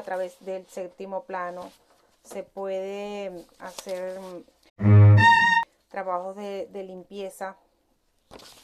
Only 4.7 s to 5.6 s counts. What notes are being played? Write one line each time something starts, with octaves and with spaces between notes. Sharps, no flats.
G#2
A#5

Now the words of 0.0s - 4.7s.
través del séptimo plano, se puede hacer em,